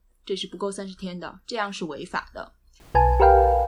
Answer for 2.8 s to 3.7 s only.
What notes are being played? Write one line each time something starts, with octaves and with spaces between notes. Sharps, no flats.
B1 B4 G#5 A5
G4 A#4 B4 F5 G5